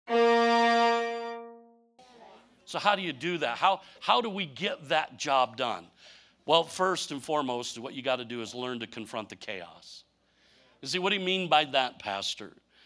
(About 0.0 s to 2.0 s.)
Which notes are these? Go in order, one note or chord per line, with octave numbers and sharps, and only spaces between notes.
A#3 A#4 D6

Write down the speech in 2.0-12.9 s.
So, how do you do that? How, how do we get that job done? Well, first and foremost, what you got to do is learn to confront the chaos. You see, what do you mean by that, Pastor?